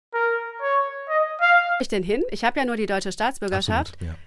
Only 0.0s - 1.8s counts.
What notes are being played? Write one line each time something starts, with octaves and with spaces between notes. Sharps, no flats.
A#4
C#5
D#5
F5